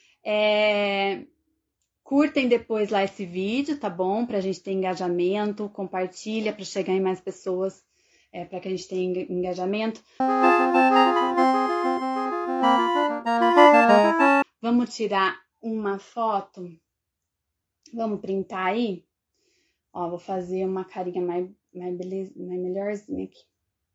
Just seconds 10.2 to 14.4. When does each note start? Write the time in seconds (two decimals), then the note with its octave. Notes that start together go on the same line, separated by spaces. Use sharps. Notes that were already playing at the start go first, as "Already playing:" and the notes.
Already playing: C4
10.28 G#4
10.43 F4 A5
10.59 C4
10.74 C4 A5
10.91 G#4 A#5
11.05 F4
11.16 B5
11.21 C4
11.37 C4 C6
11.54 G#4
11.69 F4
11.84 C4
12.00 C4
12.16 G#4
12.31 F4
12.47 C4
12.62 A#3 B5
12.78 F4
12.95 D4
13.09 A#3
13.25 A#3 A#5
13.41 F4 B5
13.56 D4 B5
13.73 A#3 A5
13.88 G#3 A#5
14.04 E4
14.19 C#4 A5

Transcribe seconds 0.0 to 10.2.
É... Curtem depois lá esse vídeo, tá bom? Para a gente ter engajamento. Compartilha para chegar em mais pessoas, é, para que a gente tenha engajamento.